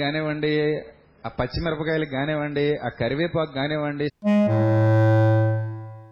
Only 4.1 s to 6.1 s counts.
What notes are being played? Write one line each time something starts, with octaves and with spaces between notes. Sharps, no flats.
G#3
A2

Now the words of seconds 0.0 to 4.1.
కానివ్వండి ఆ పచ్చిమిరపకాయలకు కానివ్వండి ఆ కరివేపాకు కానివ్వండి